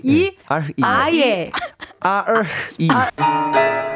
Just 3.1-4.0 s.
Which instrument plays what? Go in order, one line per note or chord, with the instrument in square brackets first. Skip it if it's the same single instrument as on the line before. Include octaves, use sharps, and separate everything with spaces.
[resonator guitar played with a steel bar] D3 D#3 G#5 A#5
A#2 G#4 D5 E5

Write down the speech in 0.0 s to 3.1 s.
네. R-E. 아예 R-E.